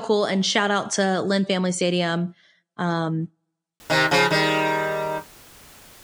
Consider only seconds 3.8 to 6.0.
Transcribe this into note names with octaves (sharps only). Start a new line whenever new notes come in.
C3 D#3
C#3 F3
D#3 G3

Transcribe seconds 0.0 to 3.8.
cool. And shout out to Lynn Family Stadium. Um,